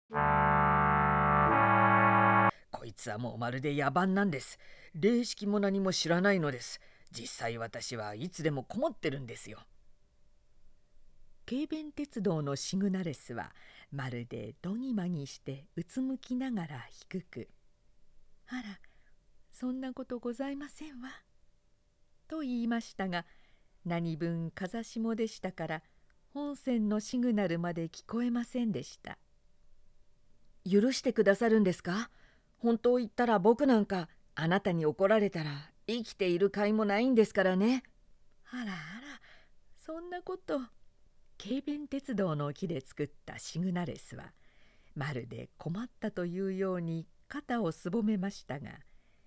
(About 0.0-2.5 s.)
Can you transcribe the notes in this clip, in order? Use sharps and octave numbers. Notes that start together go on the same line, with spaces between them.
D2 D3 G3
A2 G3 C#4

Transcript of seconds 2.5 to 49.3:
こいつはもうまるで野蛮なんです。礼式も何も知らないのです。実際私はいつでもこもってるんですよ。軽便鉄道のシグナレスはまるでどぎまぎしてうつむきながら低く「あらそんなことございませんわ」と言いましたが何分風下でしたから本線のシグナルまで聞こえませんでした「許してくださるんですか？本当言ったら僕なんかあなたに怒られたら生きている甲斐もないんですからね」あらあらそんなこと軽便鉄道の木で作ったシグナレスはまるで困ったというように肩をすぼめましたが